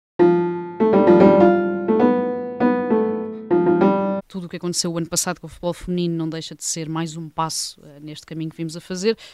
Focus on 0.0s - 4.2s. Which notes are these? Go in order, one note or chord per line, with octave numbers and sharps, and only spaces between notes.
F3
A3
G3
F3
G3
F4
A3
B3
B3
A3
F3
F3
G3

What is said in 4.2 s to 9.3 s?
tudo o que aconteceu o ano passado com o futebol feminino, não deixa de ser mais um passo neste caminho que vimos a fazer,